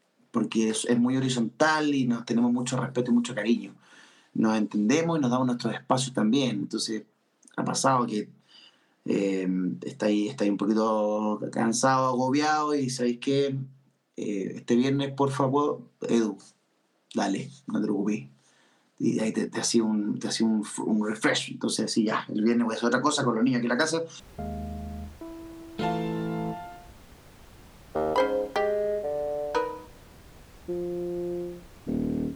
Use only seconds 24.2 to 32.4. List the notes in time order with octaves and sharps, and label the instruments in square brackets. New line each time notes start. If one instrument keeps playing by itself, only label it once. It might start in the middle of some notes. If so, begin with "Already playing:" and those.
[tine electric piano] D#2 G#3 F5
E4
[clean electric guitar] E3 A3 [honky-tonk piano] F4 F5 A5
[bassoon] D#2
[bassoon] G#2 [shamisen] C#4 C5 B5
[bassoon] G#3 [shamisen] G4
[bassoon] D3
[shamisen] D#4 A#4 B4
[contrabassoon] F3
D#1